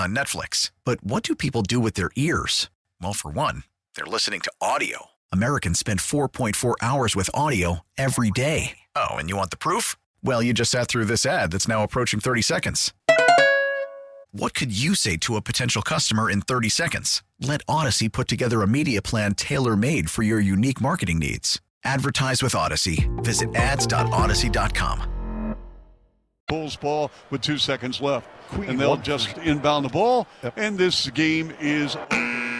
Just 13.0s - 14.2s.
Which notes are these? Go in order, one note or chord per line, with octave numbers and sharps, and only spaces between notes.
E5
B4
F5
C#5